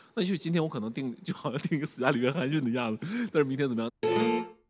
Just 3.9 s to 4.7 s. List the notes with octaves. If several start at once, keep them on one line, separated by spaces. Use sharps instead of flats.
F3 G3 G#3 A#3 A4